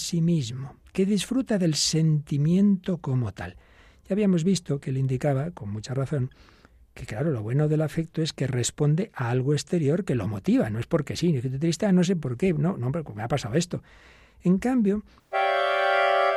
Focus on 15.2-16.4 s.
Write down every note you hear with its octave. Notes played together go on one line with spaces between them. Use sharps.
G4 C#5 D5 E5 F5 G5